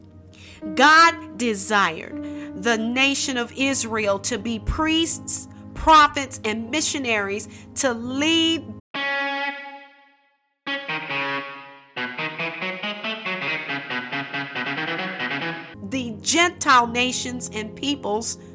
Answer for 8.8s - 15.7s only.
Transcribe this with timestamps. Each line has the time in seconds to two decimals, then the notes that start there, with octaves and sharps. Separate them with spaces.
8.96 C#4
10.67 C#4
10.89 D#3
11.11 C#3
11.97 B2
12.19 D#3
12.40 E3
12.62 F#3
12.83 G#3
13.04 A3
13.26 F#3
13.42 C#3
13.47 D#3
13.69 C#3
13.90 B2
14.13 C#3
14.34 C#3
14.56 B2
14.66 C#3
14.77 D#3
14.88 E3
14.99 F#3
15.20 B2
15.31 C#3
15.41 E3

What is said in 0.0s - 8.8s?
God desired the nation of Israel to be priests, prophets, and missionaries to lead